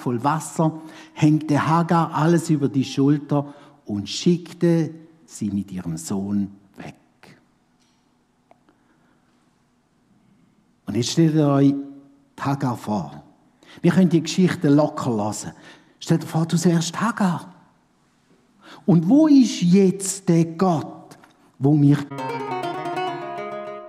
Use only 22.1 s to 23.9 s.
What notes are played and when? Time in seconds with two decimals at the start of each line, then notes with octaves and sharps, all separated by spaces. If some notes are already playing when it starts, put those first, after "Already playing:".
Already playing: C#3
22.18 C3 C5
22.29 C3 A#4
22.40 G#4
22.47 C3 F#4
22.63 D#3 F4
22.74 D#3 F#4
22.85 F4
22.92 D#3 F#4
23.06 C#3 F4
23.21 G#3
23.38 G#3
23.52 G#3
23.67 G#3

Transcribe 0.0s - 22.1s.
voll Wasser, hängte Hagar alles über die Schulter und schickte sie mit ihrem Sohn weg. Und jetzt stellt ihr euch Hagar vor. Wir können die Geschichte locker lassen. Stell dir vor, du siehst Hagar. Und wo ist jetzt der Gott, wo mich